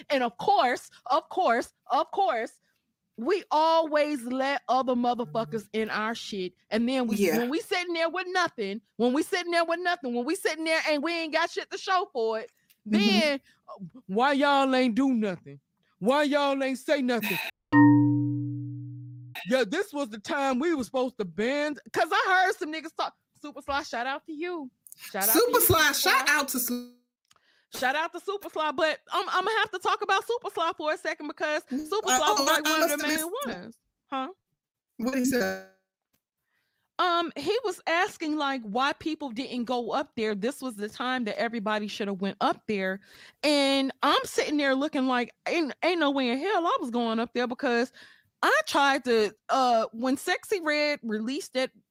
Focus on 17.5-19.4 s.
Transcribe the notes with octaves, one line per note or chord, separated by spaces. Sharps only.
B2 D4 A#5 C6 A#6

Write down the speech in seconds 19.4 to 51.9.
yeah, this was the time we was supposed to bend. Cause I heard some niggas talk. Super Sly, shout out to you. Shout out to Super you, Sly, shout out to Sly. Shout out to Super Sly, but I'm, I'm gonna have to talk about Super Sly for a second because Super Uh, Sly oh, was like I one of the main ones, huh? What he said? Um, he was asking like why people didn't go up there. This was the time that everybody should have went up there, and I'm sitting there looking like ain't ain't no way in hell I was going up there because I tried to uh when Sexy Red released it